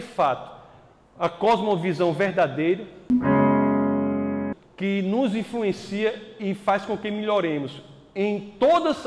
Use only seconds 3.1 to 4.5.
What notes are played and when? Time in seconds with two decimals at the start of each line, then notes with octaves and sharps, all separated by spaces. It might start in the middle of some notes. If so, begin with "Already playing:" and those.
Already playing: B3
3.20 F#2 C#3 G#3 C#4